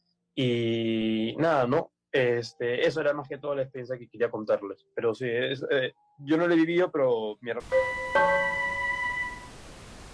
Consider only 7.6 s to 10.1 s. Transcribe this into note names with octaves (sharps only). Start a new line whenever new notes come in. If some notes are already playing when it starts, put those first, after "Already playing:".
C5 B5
C#5 A5 C#6